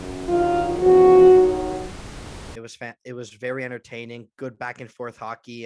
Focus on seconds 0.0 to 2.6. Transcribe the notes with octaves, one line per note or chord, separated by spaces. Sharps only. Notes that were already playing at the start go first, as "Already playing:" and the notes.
Already playing: F#2
G2 D#3 F#3 F4
E2 C#3 F3 F#4
D#2 D#3 F#3